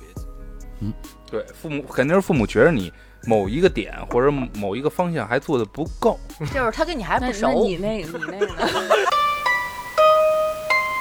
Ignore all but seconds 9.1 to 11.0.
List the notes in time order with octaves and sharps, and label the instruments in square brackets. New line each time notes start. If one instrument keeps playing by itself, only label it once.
[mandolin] D5
B5
D#5
C6